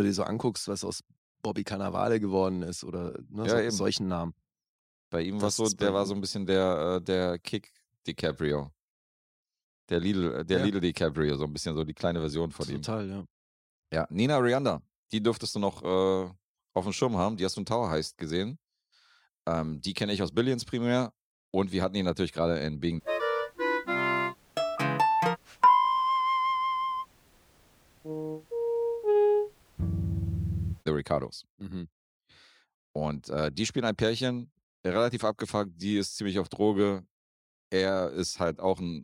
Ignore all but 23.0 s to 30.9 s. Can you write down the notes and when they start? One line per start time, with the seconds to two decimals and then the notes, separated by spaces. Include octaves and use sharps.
23.07 F4 A4 C#5 D#5
23.19 A#4 B4 D5
23.58 D4 E4 F4 B4
23.87 C3 G3 C4 F4
24.57 E5
24.79 C#3 E3 G#3
25.00 A5
25.22 F3 A#4
25.64 B5 C6
28.05 D#3
28.52 A#4
29.05 G#4
29.79 D1 F#2 E3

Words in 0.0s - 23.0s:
dir so anguckst, was aus Bobby Cannavale geworden ist oder ne, Ja, so, eben. solchen Namen. Bei ihm war so, der war so ein bisschen der, äh, der Kick DiCaprio. Der Lidl, der Ja. Lidl DiCaprio, so ein bisschen so die kleine Version von ihm. Total, ja. Ja, Nina Arianda, die dürftest du noch äh, auf dem Schirm haben. Die hast du in Tower Heist gesehen. Ähm, die kenne ich aus Billions primär. Und wir hatten ihn natürlich gerade in Being